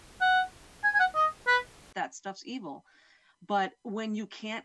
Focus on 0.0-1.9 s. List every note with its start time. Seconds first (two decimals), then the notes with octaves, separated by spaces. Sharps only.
0.21 F#5
0.84 G#5
0.94 G#5
1.00 F#5
1.15 D#5
1.47 B4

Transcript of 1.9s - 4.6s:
that stuff's evil. But when you can't